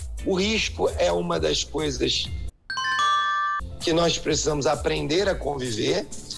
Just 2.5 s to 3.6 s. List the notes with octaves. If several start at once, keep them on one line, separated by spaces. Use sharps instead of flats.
G6
C6
A6
G6
D6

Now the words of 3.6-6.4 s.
que nós precisamos aprender a conviver.